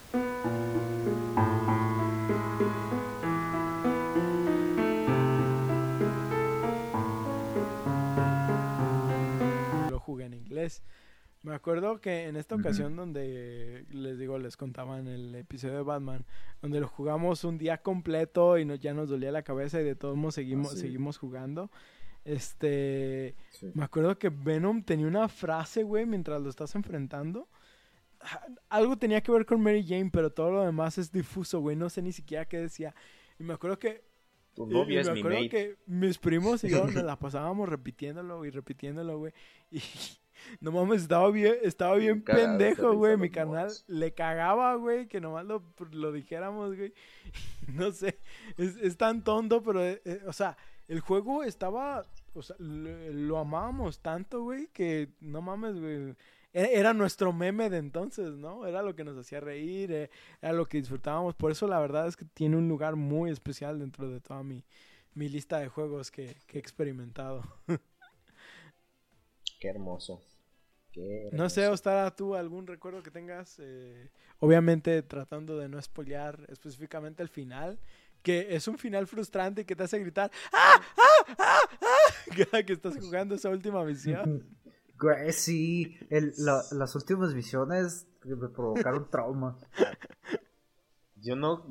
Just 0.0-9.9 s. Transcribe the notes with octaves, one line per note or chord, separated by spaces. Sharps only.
B3
A#2
A#2
G#3
A2
A2
E4
G#3
G#3
B3
E3
E4
B3
F3
D#4
A3
C3
C3
E4
G#3
A4
A#3
A2
C#4
G#3
C#3
C#3
G#3
C3
C4
B3
D#3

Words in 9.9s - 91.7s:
lo jugué en inglés. Me acuerdo que en esta ocasión donde les digo, les contaba en el episodio de Batman, donde lo jugamos un día completo y no, ya nos dolía la cabeza y de todos modos seguimos, Ah, sí. seguimos jugando. Este, Sí. me acuerdo que Venom tenía una frase, güey, mientras lo estás enfrentando. Ah, Algo tenía que ver con Mary Jane, pero todo lo demás es difuso, güey. No sé ni siquiera qué decía. Y me acuerdo que Tu novia y es me mi acuerdo mate. que mis primos y yo nos la pasábamos repitiéndolo y repitiéndolo, güey. Y no mames, estaba bien, estaba bien pendejo, güey. Mi morros. le cagaba, güey, que nomás lo, lo dijéramos, güey. No sé, es, es tan tonto, pero, eh, eh, o sea, el juego estaba, o sea, lo, lo amábamos tanto, güey, que no mames, güey. E- Era nuestro meme de entonces, ¿no? Era lo que nos hacía reír, eh, era lo que disfrutábamos. Por eso la verdad es que tiene un lugar muy especial dentro de toda mi, mi lista de juegos que, que he experimentado. Qué hermoso. Qué No sé. Ostara, tú algún recuerdo que tengas, eh, obviamente tratando de no spoilear específicamente el final, que es un final frustrante que te hace gritar ¡Ah! ¡Ah! ¡Ah! ¡Ah! Que estás jugando esa última misión. Sí, el, la- las últimas visiones me provocaron trauma. Yo no,